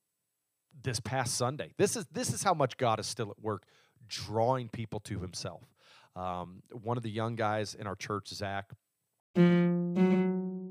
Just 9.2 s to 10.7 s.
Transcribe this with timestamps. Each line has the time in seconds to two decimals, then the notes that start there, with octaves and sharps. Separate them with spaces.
9.36 F3
9.97 F#3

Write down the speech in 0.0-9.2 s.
this past Sunday. This is this is how much God is still at work, drawing people to Himself. Um, one of the young guys in our church, Zach,